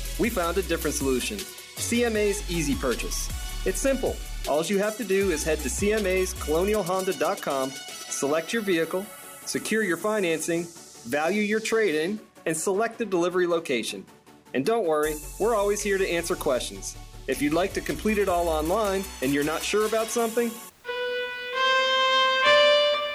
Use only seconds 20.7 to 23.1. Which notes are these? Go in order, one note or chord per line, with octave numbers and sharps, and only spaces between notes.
B4
C5
D5